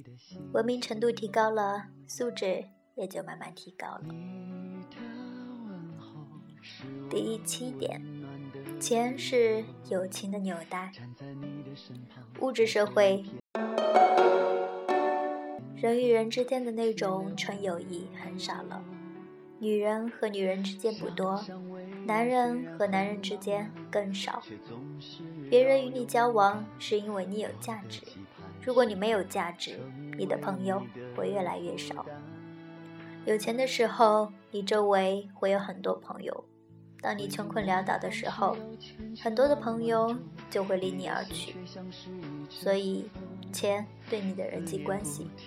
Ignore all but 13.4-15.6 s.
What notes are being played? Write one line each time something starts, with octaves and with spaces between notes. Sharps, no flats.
A3
D#5
C#5 F#5
F#3 A#4
D4 F#4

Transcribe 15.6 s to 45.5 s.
人与人之间的那种纯友谊很少了。女人和女人之间不多，男人和男人之间更少。别人与你交往是因为你有价值，如果你没有价值，你的朋友会越来越少。有钱的时候，你周围会有很多朋友。当你穷困潦倒的时候，很多的朋友就会离你而去，所以钱对你的人际关系